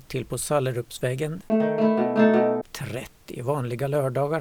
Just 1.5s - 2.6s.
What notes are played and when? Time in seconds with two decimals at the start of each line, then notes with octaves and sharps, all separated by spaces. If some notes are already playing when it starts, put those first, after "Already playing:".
Already playing: A3
1.60 D#3
1.78 A3 E4
1.97 B2
2.16 A3 D#4 A4
2.34 B2